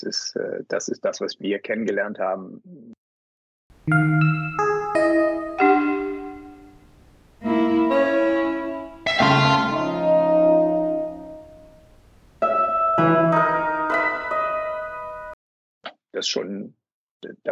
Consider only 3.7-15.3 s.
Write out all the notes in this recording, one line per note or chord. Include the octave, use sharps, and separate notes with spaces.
D#3 F5
E6
G#4
E4 D#5
D4 G4 F#5
A#3 E4
C#4 E4
E5
C#3 A3 F5 G5 C6
A3
F3 C#4 D#4 F4 D#5
E5
E3
D#4 A#4
B4 E5 B5
D#5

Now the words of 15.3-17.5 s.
Das schon, da